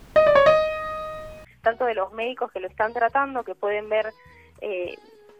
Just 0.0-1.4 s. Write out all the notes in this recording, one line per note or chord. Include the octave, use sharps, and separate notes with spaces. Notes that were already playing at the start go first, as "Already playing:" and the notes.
D#5
D5
C#5
D#5